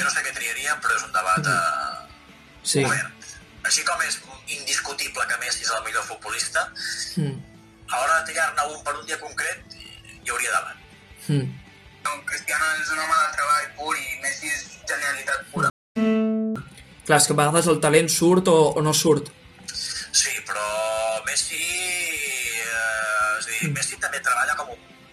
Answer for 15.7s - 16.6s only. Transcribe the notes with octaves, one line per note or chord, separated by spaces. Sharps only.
A3